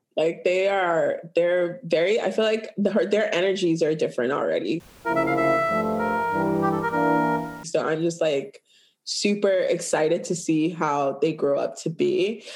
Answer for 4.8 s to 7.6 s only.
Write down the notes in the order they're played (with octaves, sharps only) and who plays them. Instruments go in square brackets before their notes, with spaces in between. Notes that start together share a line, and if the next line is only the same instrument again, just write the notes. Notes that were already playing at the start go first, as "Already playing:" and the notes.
[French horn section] D2 C#3 F3 A#3 E4 [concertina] A#4
[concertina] E5
F5
E5
[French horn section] G2 F3 A3
[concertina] A#4
[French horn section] G2 E3 G3
[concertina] G4
A4
A#4
[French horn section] E3 A#3 D4 [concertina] A#4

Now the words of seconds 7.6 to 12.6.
So I'm just like, super excited to see how they grow up to be.